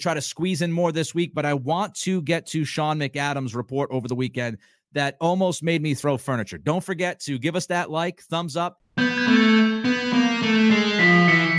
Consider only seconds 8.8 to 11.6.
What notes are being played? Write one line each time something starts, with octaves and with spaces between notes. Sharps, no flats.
B3 G6
G#6
A3
G#6
B3
A#3
A3
G#3 C7
F3 B6
E3 B6 C#7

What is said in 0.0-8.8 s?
to try to squeeze in more this week, but I want to get to Sean McAdams' report over the weekend that almost made me throw furniture. Don't forget to give us that like, thumbs up.